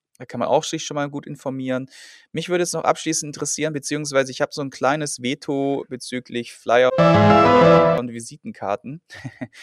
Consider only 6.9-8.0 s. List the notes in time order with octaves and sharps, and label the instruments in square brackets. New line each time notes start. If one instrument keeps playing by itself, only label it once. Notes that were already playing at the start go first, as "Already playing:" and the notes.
Already playing: [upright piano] C5
[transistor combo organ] E3 [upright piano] D5
[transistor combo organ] G#2 [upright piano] E5
[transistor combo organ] E4 [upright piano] F5
[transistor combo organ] B3 [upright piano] B4
[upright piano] C5
[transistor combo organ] E3 [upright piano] D5
[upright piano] E5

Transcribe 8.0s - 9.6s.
und Visitenkarten.